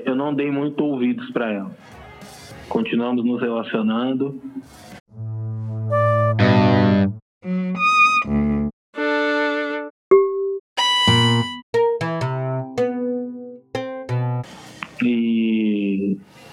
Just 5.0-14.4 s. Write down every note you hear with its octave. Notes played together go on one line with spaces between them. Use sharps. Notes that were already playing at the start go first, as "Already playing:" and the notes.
A2
D5
G2 B2 D#5
F#3
D#6
D2
D4 A4
G4
B5
A#2
A#4
E3
C3
B3
C4
B2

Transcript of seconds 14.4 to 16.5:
e